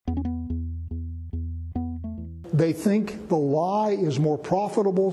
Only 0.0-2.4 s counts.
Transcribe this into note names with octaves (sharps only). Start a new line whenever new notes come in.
E2 B3
C#4
B3
E2
E2
E2
E2 B3
A3
E2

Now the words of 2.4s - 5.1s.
they think the lie is more profitable